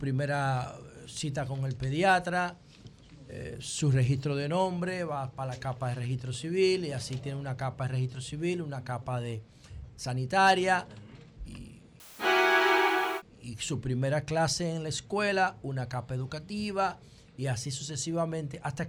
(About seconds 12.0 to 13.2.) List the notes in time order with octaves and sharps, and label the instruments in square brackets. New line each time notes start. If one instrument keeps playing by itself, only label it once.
[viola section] E4 F#4 G4 A#4 F#5 G#5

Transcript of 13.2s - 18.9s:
y su primera clase en la escuela, una capa educativa y así sucesivamente hasta